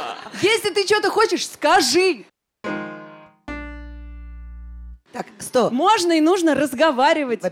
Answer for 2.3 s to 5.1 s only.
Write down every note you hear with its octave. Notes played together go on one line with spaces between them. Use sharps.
D#3 F3 G#3
A#1 D4